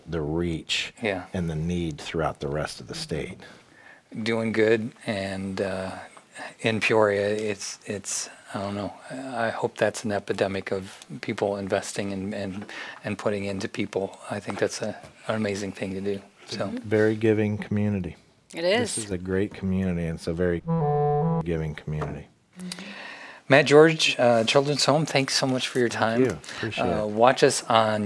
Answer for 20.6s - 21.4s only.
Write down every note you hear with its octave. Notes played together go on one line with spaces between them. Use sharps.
E3
D3
E3